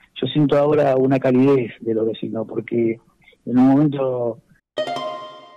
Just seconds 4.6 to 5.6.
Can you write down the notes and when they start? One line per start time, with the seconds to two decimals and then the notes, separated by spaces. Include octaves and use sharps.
4.78 D#5
4.87 F5
4.96 C6